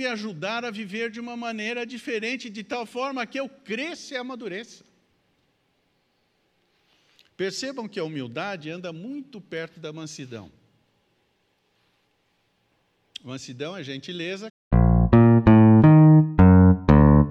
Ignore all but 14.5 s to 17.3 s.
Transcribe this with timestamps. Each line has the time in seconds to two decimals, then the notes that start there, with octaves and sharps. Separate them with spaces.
14.73 A#1
15.13 A#2
15.47 A2
15.84 D#3
16.39 F#2
16.89 D2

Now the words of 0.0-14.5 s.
ajudar a viver de uma maneira diferente, de tal forma que eu cresça e amadureça. Percebam que a humildade anda muito perto da mansidão. Mansidão é gentileza,